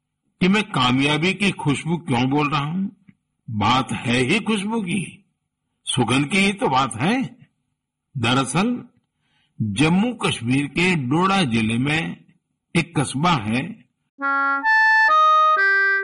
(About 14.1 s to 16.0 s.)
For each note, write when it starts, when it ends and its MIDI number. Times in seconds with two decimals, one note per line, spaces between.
14.21 14.57 61
14.64 15.05 81
15.09 15.54 75
15.57 15.99 67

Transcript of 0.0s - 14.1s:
कि मैं कामयाबी की खुशबू क्यों बोल रहा हूँ? बात है ही खुशबू की। सुगंध की ही तो बात है। दरअसल जम्मू कश्मीर के डोडा ज़िले में एक कस्बा है,